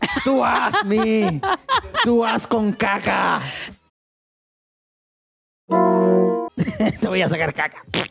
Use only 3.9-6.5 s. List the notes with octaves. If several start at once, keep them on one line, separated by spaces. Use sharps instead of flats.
F#3 A#3 E4 F4 A#4 C6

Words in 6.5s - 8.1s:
Te voy a sacar caca.